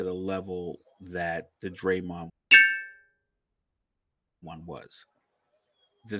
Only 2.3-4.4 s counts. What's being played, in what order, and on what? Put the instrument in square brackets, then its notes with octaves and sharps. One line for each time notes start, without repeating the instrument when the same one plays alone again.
[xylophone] G6 A6 C#7 E7 F7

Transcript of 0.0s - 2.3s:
the level that the Draymond